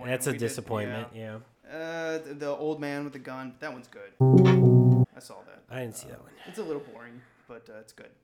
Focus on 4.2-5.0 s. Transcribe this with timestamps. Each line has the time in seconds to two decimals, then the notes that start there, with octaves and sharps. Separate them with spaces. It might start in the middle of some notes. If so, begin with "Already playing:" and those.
Already playing: C3
4.33 F#3
4.62 B2